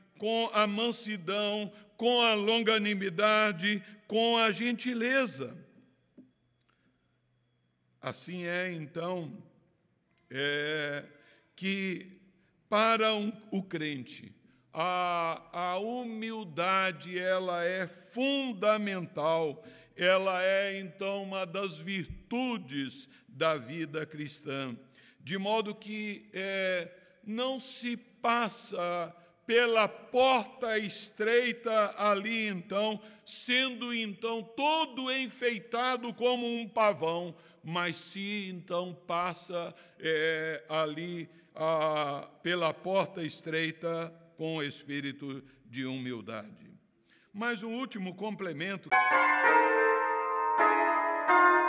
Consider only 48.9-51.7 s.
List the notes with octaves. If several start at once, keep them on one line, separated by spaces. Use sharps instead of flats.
F#5 G#5 C6
D4 C5 F5 B5
D#4 A4 A#4
D4 E4 G#4 D#5
D#4 F4 F5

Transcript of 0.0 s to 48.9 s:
com a mansidão, com a longanimidade, com a gentileza. Assim é, então, é, que para um, o crente, a, a humildade ela é fundamental ela é então uma das virtudes da vida cristã, de modo que é, não se passa pela porta estreita ali então, sendo então todo enfeitado como um pavão, mas se então passa é, ali a, pela porta estreita com espírito de humildade. Mas um último complemento